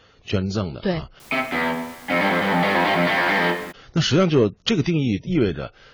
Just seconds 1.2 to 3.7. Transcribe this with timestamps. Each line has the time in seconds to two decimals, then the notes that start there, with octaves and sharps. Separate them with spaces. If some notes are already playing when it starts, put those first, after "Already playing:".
1.32 C3
1.52 E2
2.10 F2
2.21 G2
2.31 F2
2.42 G2
2.52 F2
2.63 G2
2.74 F2
2.84 G2
2.96 F2
3.07 G2
3.17 F2
3.28 G2
3.38 F2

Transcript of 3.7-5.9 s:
那实际上就这个定义意味着，